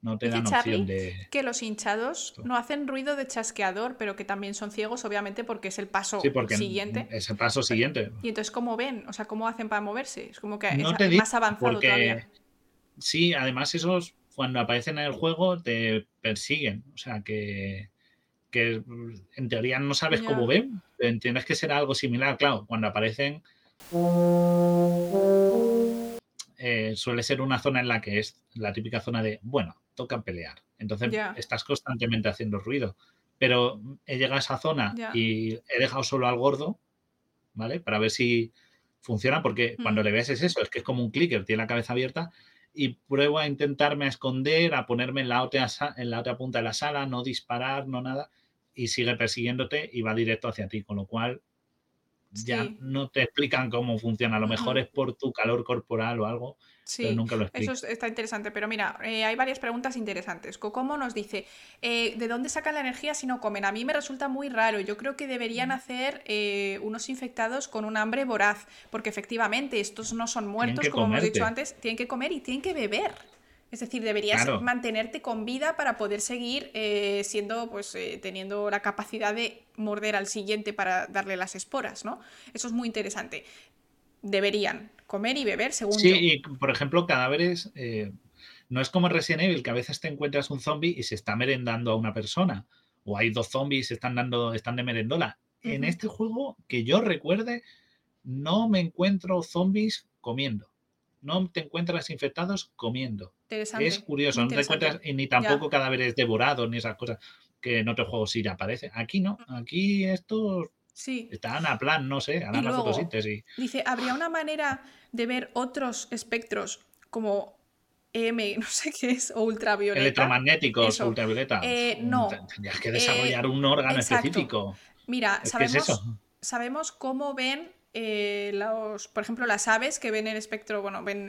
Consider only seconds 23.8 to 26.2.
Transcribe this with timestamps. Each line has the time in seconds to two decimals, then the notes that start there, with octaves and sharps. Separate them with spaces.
23.94 F3
25.12 G3
25.51 A#3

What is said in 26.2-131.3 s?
eh, suele ser una zona en la que es la típica zona de, bueno, toca pelear, entonces estás constantemente haciendo ruido, pero he llegado a esa zona y he dejado solo al gordo, ¿vale? Para ver si funciona, porque cuando le ves es eso, es que es como un clicker, tiene la cabeza abierta y pruebo a intentarme a esconder, a ponerme en la, otra, en la otra punta de la sala, no disparar, no nada, y sigue persiguiéndote y va directo hacia ti, con lo cual ya Sí. no te explican cómo funciona, a lo mejor es por tu calor corporal o algo, pero nunca lo eso explican. está interesante. Pero mira, eh, hay varias preguntas interesantes. Cocomo nos dice, eh, ¿de dónde sacan la energía si no comen? A mí me resulta muy raro. Yo creo que Mm. deberían hacer eh, unos infectados con un hambre voraz, porque efectivamente estos no son muertos, como hemos dicho antes, tienen que comer y tienen que beber. Es decir, deberías Claro. mantenerte con vida para poder seguir eh, siendo, pues, eh, teniendo la capacidad de morder al siguiente para darle las esporas, ¿no? Eso es muy interesante. Deberían comer y beber, según Sí, yo. y por ejemplo, cadáveres, eh, no es como en Resident Evil, que a veces te encuentras un zombie y se está merendando a una persona, o hay dos zombies y se están dando, están de merendola. En este juego, que yo recuerde, no me encuentro zombies comiendo. No te encuentras infectados comiendo. Es curioso, no te encuentras ni tampoco cadáveres devorados ni esas cosas que en otros juegos sí te aparece. Aquí no, aquí estos Sí. están a plan, no sé, harán la fotosíntesis. Dice, ¿habría una manera de ver otros espectros como M, no sé qué es, o ultravioleta? Electromagnéticos, Eso. ultravioleta. Eh, no. Tendrías que desarrollar un órgano exacto. específico. Mira, Es que es sabemos, eso. sabemos cómo ven eh, los, por ejemplo, las aves que ven el espectro, bueno, ven